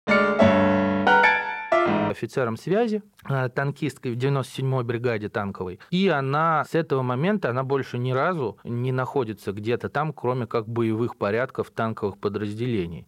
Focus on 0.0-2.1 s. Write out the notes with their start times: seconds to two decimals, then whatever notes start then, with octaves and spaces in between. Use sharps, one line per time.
0.07 D2 G#3 D5 F6 C#7
0.39 D2 G2 C#5 E5
1.07 B4 F#5 G5 A#5 F6 F#6
1.23 A5 F#6 G#6 A6 C#7 D7
1.72 F4 E5 D6
1.85 A1 G#2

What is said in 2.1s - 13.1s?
офицером связи, а, танкисткой в 97-й бригаде танковой. И она с этого момента, она больше ни разу не находится где-то там, кроме как боевых порядков танковых подразделений.